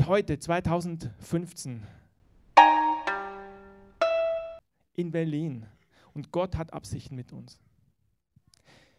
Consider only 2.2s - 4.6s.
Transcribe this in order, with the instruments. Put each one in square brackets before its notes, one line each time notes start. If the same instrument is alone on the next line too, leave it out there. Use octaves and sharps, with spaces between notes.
[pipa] D#4 G5 G#5 A#5
G3
E5